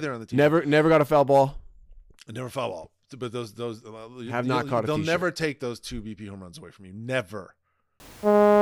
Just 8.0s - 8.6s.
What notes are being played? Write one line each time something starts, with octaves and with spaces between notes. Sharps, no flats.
G#3